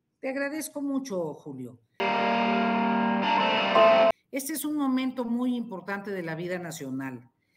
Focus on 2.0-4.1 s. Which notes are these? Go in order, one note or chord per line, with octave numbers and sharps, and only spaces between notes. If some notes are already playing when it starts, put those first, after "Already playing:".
Already playing: G3 A#3 G4
A#3 D4
A3 C4
G3 A#3
A3 C4 A4 E5 G5 C6